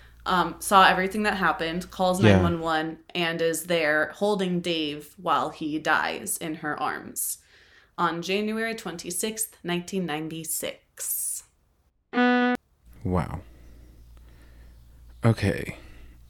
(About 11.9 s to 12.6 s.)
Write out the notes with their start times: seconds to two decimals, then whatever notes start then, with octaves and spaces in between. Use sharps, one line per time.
12.14 B3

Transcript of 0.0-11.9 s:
um, saw everything that happened, calls Yeah. 911, and is there holding Dave while he dies in her arms on January 26th, 1996.